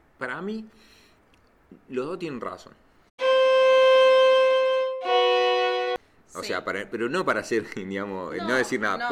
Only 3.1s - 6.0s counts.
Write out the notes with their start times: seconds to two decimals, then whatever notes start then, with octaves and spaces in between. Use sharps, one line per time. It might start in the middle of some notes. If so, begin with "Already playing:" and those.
3.20 C5
5.03 F#4 B4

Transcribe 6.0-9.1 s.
o Sí. sea para, pero no para hacer digamos no, No, decir nada no.